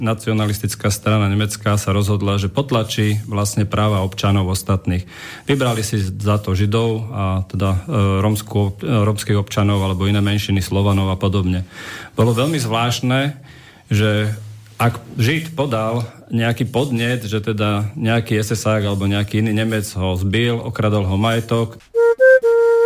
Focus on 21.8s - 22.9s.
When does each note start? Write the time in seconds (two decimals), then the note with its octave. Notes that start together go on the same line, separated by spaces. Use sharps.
21.95 A#4
22.19 C5
22.43 A#4